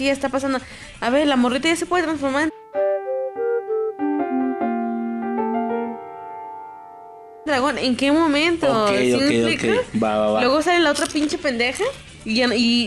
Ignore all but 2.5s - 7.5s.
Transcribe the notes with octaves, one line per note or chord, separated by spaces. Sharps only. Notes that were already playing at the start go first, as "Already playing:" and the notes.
Already playing: A4
G4 D5
C5
G4 A#4
A4
D4 G4
F4
C4
G4
A#3 F4
G4
A4
F5
A#4
A#4